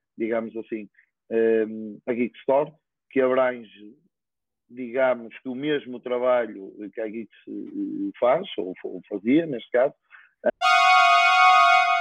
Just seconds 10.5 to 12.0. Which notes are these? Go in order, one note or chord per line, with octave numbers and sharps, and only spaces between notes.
F5 F#5 C#6 D#6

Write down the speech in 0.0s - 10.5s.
digamos assim, um, a Geek Store, que abrange, digamos, que o mesmo trabalho que a Geek faz, ou, ou fazia neste caso,